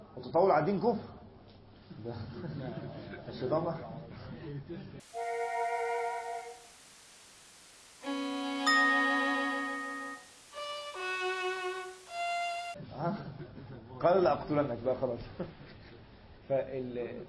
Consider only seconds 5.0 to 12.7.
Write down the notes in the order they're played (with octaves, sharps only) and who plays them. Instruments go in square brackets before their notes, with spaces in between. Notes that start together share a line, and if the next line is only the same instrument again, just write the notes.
[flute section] A#4 F5 F#5
[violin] B3 C#4
[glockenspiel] D#6 A#6
[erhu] D5
F#4
F5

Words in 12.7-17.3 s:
قال لا اقتلنك بقى خلاص. فال